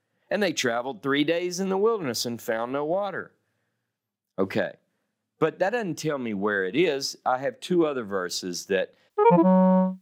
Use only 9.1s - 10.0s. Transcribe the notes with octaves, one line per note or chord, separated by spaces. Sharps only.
G#4
A#4
F3
E4
F#3